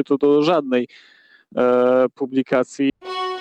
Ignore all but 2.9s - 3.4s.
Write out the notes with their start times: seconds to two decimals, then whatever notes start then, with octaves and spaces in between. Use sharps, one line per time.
3.05 F#4